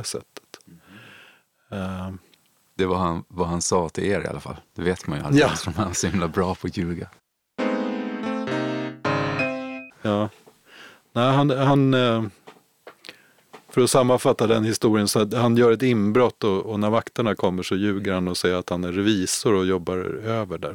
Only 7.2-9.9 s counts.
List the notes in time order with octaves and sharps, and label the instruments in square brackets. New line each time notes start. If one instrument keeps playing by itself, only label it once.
[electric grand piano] G#3 A3 B3 C4 D#4 C5
A3 C4
C3 A#3 D#4
G#1 C#3 D#4 D5 C6
C4 C5 E5 D#7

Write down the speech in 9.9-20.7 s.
Ja. Nej, han, han, eh, för att sammanfatta den historien så att han gör ett inbrott och, och när vakterna kommer så ljuger han och säger att han är revisor och jobbar över där.